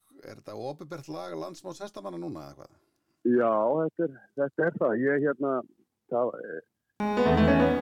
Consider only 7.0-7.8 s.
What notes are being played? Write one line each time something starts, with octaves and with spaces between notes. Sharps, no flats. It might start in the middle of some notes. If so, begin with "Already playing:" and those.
Already playing: G#3
B3
E2 D#3 A3
A3
C#4
B3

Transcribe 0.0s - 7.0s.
er þetta opibert lag landsmáls hestamanna núna eða hvað? Já, þetta er, þetta er það. Ég hérna, það, e,